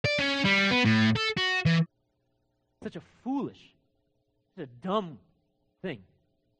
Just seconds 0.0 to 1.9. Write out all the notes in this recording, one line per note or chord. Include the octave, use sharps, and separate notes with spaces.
D5
C#4
G3
B3
A2
A4
F#4
E3